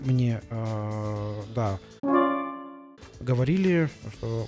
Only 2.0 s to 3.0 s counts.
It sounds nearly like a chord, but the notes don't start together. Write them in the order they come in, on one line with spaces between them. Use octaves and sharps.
C#4 F4 D5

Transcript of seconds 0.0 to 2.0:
Мне, да,